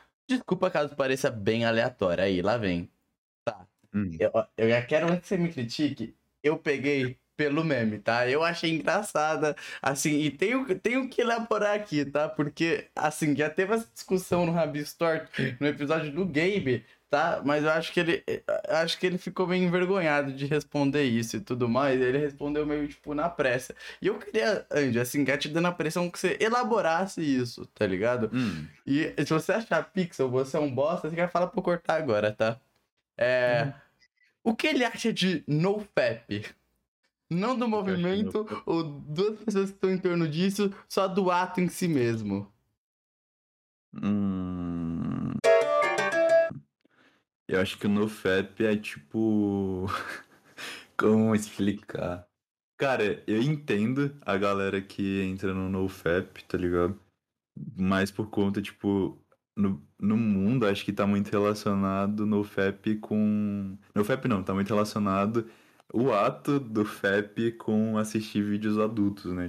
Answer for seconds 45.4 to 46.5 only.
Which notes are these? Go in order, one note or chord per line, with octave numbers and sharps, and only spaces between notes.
E4 G#4 A#4 C#5
D4
F#3 F4 G5
G3 F#4 G4 A5
E4
E4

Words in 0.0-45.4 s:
Desculpa caso pareça bem aleatório. Aí, lá vem. Hum. Eu, eu já quero antes que você me critique. Eu peguei pelo meme, tá? Eu achei engraçada, assim, e tenho, tenho que elaborar aqui, tá? Porque, assim, já teve essa discussão no Rabis Torto, no episódio do Gabe, tá? Mas eu acho que ele eu acho que ele ficou meio envergonhado de responder isso e tudo mais. Ele respondeu meio, tipo, na pressa. E eu queria, Andy, assim, já te dando a pressão que você elaborasse isso, tá ligado? Hum. E se você achar Pixel, você é um bosta, você vai falar pra eu cortar agora, tá? É. O que ele acha de NoFap? Não do que movimento ou duas pessoas que estão em torno disso, só do ato em si mesmo. Hum,